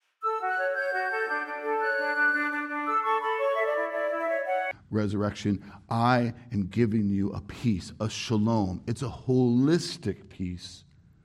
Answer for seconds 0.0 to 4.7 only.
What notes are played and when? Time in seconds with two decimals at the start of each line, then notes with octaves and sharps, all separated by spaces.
0.22 A4 E6
0.39 F#4
0.48 F#6
0.57 C#5
0.75 C#5 G6
0.92 F#4
1.10 A4
1.27 D4
1.45 D4
1.62 A4
1.80 C#5 F#6
1.98 D4
2.16 D4
2.33 D4
2.51 D4
2.69 D4
2.86 A4 E6
3.04 A4 C#6
3.21 A4 B5
3.39 C#5 C#6
3.56 A4 E5
3.66 D5
3.74 E4
3.92 E4 D5
4.09 E4
4.19 E5
4.27 C#5
4.45 C#5 F#5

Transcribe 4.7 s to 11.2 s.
resurrection, I am giving you a peace, a shalom. It's a holistic peace